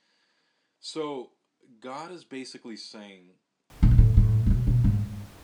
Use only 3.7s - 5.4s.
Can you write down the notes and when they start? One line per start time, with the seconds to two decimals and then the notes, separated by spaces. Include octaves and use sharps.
3.83 A2
3.91 B2
3.98 A2
4.17 A2
4.46 A2
4.50 B2
4.67 B2
4.84 G#2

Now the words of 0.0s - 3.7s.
So, God is basically saying,